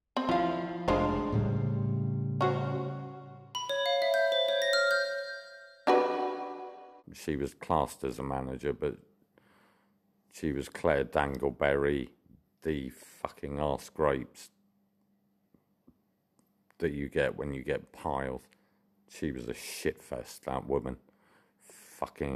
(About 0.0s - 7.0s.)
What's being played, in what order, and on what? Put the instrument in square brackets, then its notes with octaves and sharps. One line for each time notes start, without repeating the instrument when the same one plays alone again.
[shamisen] C4
[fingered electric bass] F3 [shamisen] E4 F5
[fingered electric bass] F1 D4 [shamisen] F3 G#3 C5
[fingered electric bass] A2 C#3 G3
[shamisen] C#4 F#4 C5
[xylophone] B5
C#5
F5
E5
G6
C5
C#5
A#6
F6
G6
[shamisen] D4 F#4 B4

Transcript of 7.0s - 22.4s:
she was classed as a manager, but she was Claire Dangleberry, the fucking ass grapes that you get when you get piled. She was a shitfest, that woman. Fucking